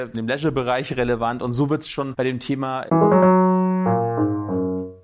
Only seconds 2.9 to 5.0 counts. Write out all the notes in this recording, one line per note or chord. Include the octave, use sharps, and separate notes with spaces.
E3
G#3
F#3
F#3
A#2
G#2
F#2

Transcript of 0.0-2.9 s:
dem Leisure-Bereich relevant. Und so wird's schon bei dem Thema